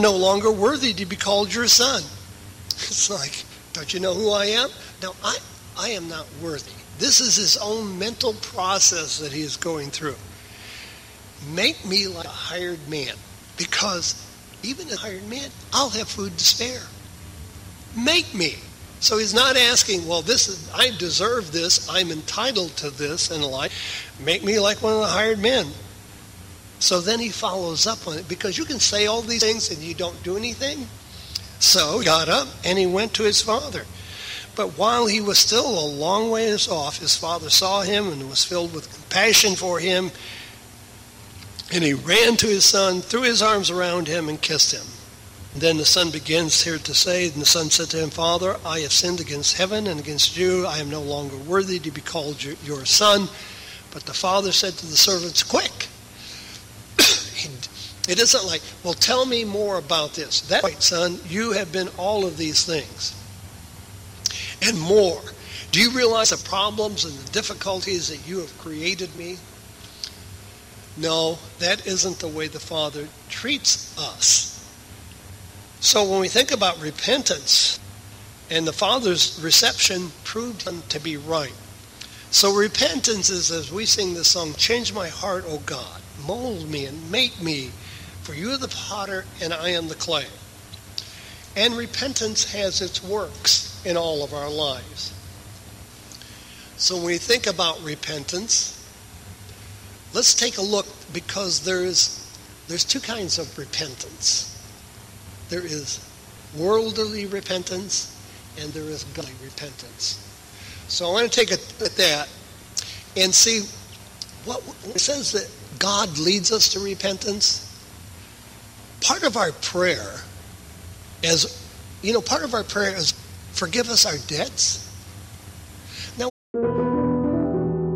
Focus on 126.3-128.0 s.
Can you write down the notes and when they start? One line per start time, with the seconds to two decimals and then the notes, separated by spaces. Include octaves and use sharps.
126.54 A#3
126.63 E2 B2 B3
126.78 B3
126.93 E2 B2 D4
127.23 E2 B2 D4
127.33 E4
127.43 G4
127.53 E2 B2 F#4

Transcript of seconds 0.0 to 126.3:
no longer worthy to be called your son. It's like, don't you know who I am? Now, I, I am not worthy. This is his own mental process that he is going through. Make me like a hired man, because even a hired man, I'll have food to spare. Make me. So he's not asking, well, this is I deserve this, I'm entitled to this and like. Make me like one of the hired men. So then he follows up on it because you can say all these things and you don't do anything. So he got up and he went to his father. But while he was still a long ways off, his father saw him and was filled with compassion for him. And he ran to his son, threw his arms around him, and kissed him. And then the son begins here to say, And the son said to him, Father, I have sinned against heaven and against you. I am no longer worthy to be called your son. But the father said to the servants, Quick! it isn't like, Well, tell me more about this. That's right, son. You have been all of these things and more. Do you realize the problems and the difficulties that you have created me? No, that isn't the way the Father treats us. So when we think about repentance, and the Father's reception proved him to be right. So repentance is, as we sing the song, Change my heart, O God. Mold me and make me, for you are the potter and I am the clay. And repentance has its works in all of our lives. So when we think about repentance, let's take a look because there's there's two kinds of repentance. There is worldly repentance and there is godly repentance. So I want to take a look at that and see what it says that God leads us to repentance. Part of our prayer as you know, part of our prayer is forgive us our debts. Now,